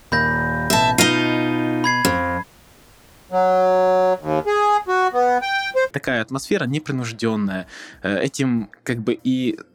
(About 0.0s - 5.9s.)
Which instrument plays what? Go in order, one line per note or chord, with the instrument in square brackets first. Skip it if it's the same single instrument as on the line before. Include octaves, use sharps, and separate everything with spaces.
[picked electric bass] D#2 A#2 [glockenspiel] B5 G6 A#6
[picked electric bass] A1 B2 [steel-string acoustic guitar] E5 A5
[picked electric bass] B2 [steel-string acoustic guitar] D#4 F4 [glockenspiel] C7 D#7 G7
[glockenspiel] B5 G#6 C7
[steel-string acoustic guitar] F2
[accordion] F#3
D#2
G#4
F#4
B3
G5
C5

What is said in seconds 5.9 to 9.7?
Такая атмосфера непринужденная. Э, этим как бы и